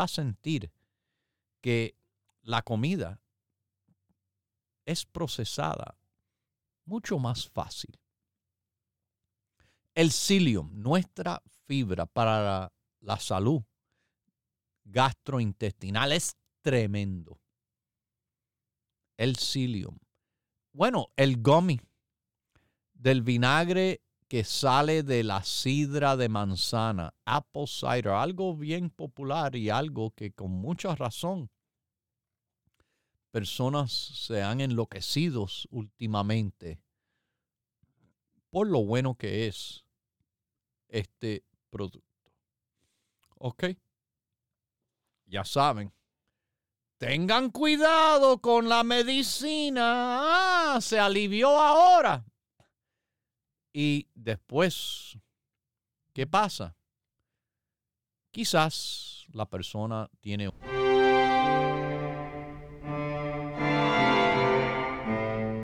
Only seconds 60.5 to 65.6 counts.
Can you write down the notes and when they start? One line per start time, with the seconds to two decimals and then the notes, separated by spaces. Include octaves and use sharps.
60.66 C3 C4 G4 C5 G5
61.39 D3
62.85 D3
63.58 D3 A3 E4 B4 F5
63.96 C3
64.32 C3
65.06 A2